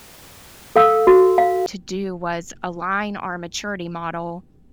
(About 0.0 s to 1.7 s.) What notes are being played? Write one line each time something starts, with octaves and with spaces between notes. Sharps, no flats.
A4 F5 E6
F#4
F5